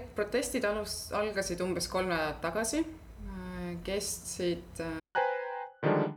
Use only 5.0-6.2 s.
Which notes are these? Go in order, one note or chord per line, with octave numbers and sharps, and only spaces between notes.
B4 C5 G5 G#5 A#5 F#6
D3 D#3 F3 G3 G#3 D4